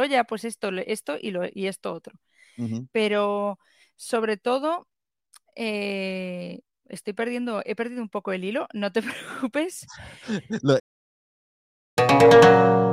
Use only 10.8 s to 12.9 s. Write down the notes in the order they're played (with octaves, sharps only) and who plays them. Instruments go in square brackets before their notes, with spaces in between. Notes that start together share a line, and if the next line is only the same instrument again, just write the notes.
[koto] B2
C#3
A#2
A#3
F#3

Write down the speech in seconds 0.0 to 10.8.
ya, pues esto, esto y, lo, y esto otro. Pero sobre todo, eh, estoy perdiendo, he perdido un poco el hilo, no te preocupes. Lo-